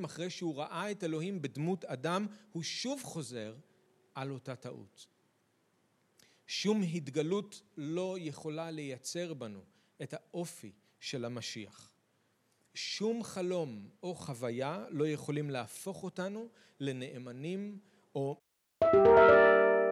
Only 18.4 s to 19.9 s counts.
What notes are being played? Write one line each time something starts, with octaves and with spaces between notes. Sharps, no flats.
E5
G4
A#4
E5
D5